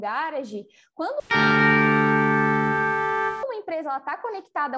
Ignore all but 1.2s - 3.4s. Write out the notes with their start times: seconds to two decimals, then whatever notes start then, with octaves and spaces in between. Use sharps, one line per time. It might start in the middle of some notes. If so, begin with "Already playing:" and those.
1.31 D2 G4 A4 A#4